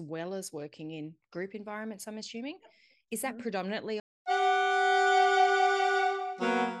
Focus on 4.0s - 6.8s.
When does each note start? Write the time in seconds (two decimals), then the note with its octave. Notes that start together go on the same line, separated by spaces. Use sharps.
4.27 G4 F#5
6.40 F#3 A#3 B3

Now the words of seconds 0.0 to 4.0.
well as working in group environments i'm assuming. Is that mm-hmm. predominantly